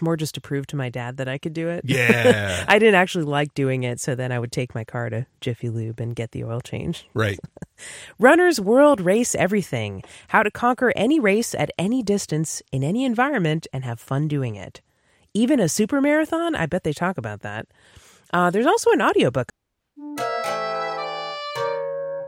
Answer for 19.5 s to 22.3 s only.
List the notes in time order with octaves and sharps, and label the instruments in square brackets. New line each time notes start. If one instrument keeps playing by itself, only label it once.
[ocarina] D4
[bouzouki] A#3 F5 [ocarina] C5 [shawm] E5
[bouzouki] E3 A3 G4
[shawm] D5
[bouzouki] D#3 [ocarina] C#5